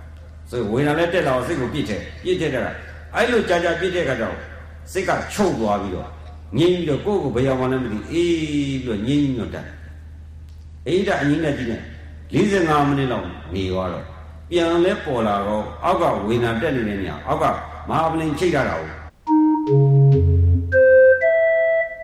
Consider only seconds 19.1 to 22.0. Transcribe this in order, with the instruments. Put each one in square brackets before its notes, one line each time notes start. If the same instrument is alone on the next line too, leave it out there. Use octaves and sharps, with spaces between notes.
[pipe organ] D#4
C#3
F2
C5
E5